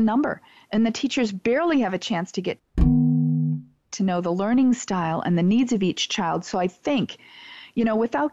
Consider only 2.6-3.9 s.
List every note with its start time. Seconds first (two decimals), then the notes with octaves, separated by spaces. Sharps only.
2.78 D#3 B3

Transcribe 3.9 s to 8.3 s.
to know the learning style and the needs of each child. So I think, you know, without